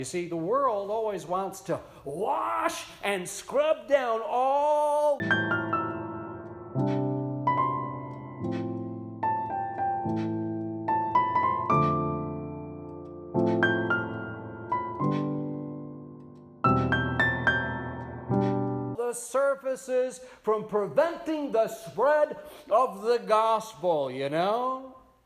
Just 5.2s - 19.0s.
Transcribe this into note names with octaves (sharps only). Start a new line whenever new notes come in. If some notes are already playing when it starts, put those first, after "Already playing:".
Already playing: A2 E3 G3 A6
G6
F6
E6
C3 G3 D4
B5
C6
A2 F3 C4
A5
G5
G5
A2 E3 A3 E4
A5
B5
B5
C6
F2 D3 A3 D6
A2 F3 A3 C4
G6
F6
B5
D3 G3 B3 D4 C6
E2 B2 G3 C4 E4 E6
G6
A6
G6
B2 G3 D4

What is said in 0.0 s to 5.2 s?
see, the world always wants to wash and scrub down all